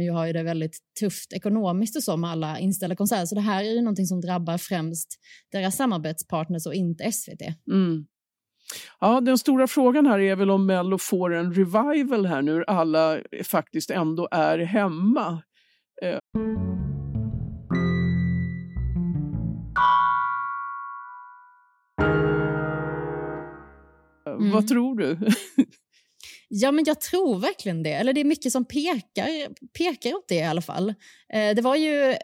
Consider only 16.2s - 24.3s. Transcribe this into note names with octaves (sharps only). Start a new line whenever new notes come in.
A3
F#2
C#2
A2
E1
F2 C3 B6
B1
F3
D3
A1
B5 C#6 D6 F6 F#6
C#2 D#3 G#4 F6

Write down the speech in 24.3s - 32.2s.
mm. Vad tror du? Ja, men jag tror verkligen det. Eller det är mycket som pekar, pekar åt det i alla fall. Eh, det var ju,